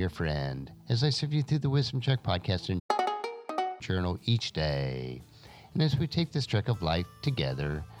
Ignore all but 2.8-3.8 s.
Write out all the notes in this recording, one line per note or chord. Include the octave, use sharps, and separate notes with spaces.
G#4
F#4
G#4
A#4
D#4
F#4